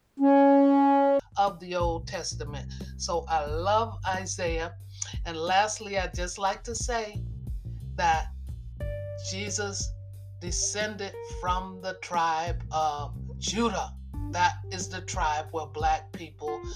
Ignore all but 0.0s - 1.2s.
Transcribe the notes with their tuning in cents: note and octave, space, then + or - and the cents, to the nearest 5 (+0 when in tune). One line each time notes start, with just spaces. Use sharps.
C#4 +5